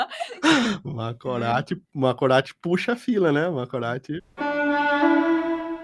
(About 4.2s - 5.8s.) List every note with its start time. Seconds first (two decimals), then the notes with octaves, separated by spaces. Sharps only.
4.38 D4
4.70 D4
5.02 E4